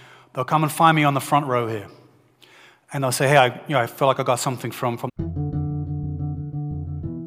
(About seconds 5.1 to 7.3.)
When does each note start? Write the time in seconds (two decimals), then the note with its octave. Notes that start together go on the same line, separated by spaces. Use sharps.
5.19 F2 E3
5.36 D3
5.53 F2 D3
5.70 F2
5.87 D3
6.03 F2
6.19 D3
6.37 D3
6.53 D3
6.71 F2
6.87 D3
7.03 B2 E3